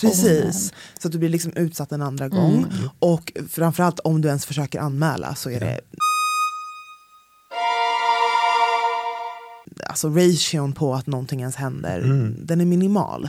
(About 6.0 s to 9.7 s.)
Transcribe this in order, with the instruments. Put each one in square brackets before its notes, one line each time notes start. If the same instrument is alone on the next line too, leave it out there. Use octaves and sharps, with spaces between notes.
[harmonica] D#6
[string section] A#4 F5 A#5 B5 D6